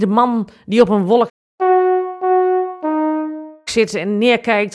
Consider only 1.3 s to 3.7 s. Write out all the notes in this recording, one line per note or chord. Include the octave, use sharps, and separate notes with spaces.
F#4
F#4
D#4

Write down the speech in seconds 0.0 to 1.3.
de man die op een wolk